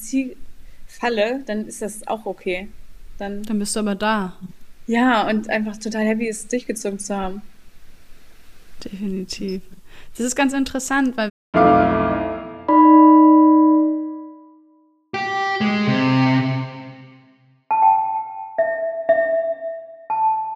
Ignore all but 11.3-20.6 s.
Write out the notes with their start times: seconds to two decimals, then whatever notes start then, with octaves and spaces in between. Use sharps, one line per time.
11.54 B1 F2 A3 E4 F5 D6
12.68 D#4 D5 B5
15.14 G4
15.61 G#3
15.87 C3
17.71 A5
17.82 G5
18.58 E5
19.09 E5
20.10 A5